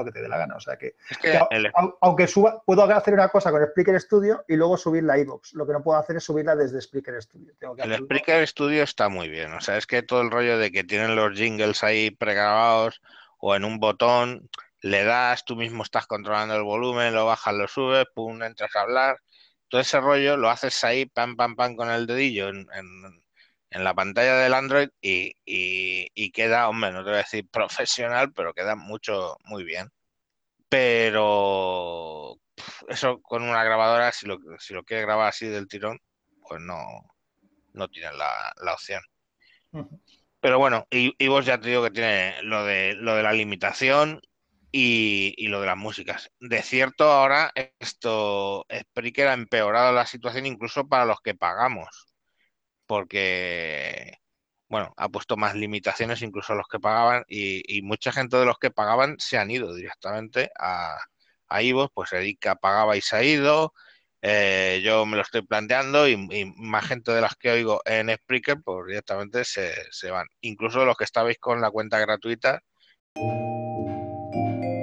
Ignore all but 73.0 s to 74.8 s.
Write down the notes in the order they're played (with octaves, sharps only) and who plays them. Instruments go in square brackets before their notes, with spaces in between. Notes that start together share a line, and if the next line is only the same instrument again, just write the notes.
[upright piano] A#2 A3 D#4 [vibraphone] D#5 G5
[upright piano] G2 D3 A3 D4 F4
[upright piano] A2 F3 C4 D#4 [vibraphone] D5 F5
[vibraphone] C5 D#5